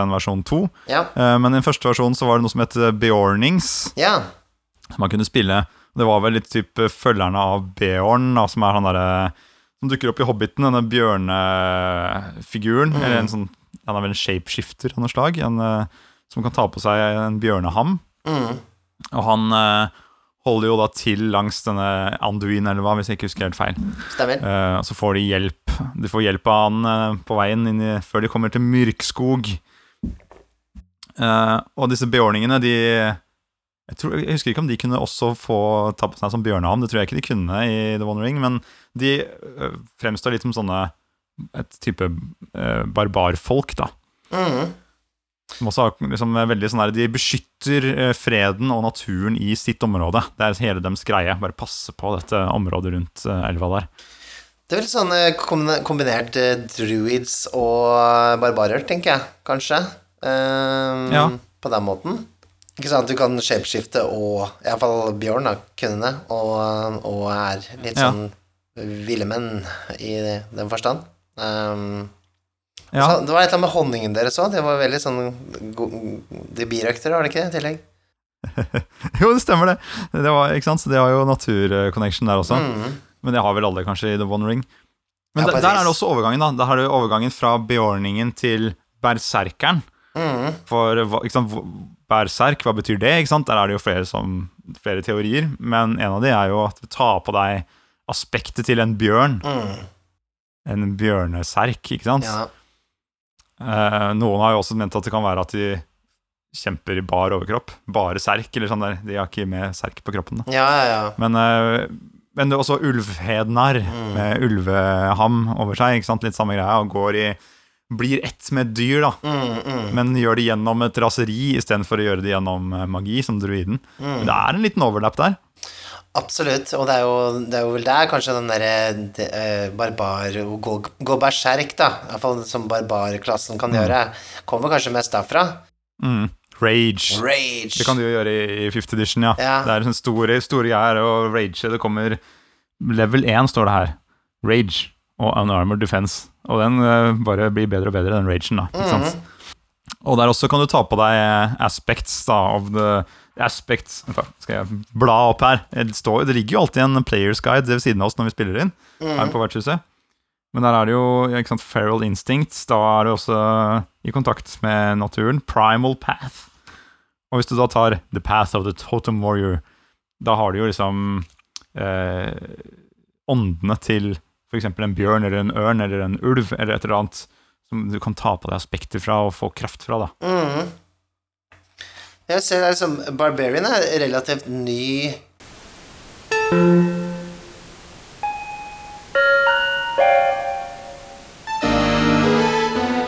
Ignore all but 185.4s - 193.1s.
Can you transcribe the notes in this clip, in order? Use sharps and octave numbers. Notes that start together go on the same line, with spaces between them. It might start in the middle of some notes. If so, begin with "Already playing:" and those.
A4 A5
F3
G#5
C#5 F6 A#6
A#5 F#6
C#5 D5 F5 G5
A5
G#1 D#3 A#3 D4 D#5 E6
A#3 G#4 B4
A4 G#5 A5 B5
F2 B3